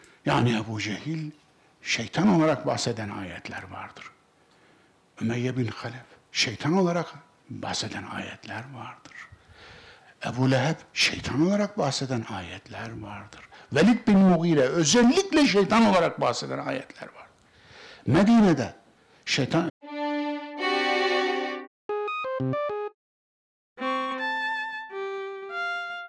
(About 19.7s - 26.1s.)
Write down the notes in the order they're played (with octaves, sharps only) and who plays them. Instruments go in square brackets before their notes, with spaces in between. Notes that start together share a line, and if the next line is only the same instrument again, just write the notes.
[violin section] D4
C4 D4 F#4 G4 D5
[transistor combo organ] G#4
D#6
C5
C3
D5
G#4
[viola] C4 C#6
A5
G4
F5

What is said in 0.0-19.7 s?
yani Ebu Cehil şeytan olarak bahseden ayetler vardır. Ümeyye bin Halef şeytan olarak bahseden ayetler vardır. Ebu Leheb şeytan olarak bahseden ayetler vardır. Velid bin Mughire özellikle şeytan olarak bahseden ayetler var. Medine'de şeytan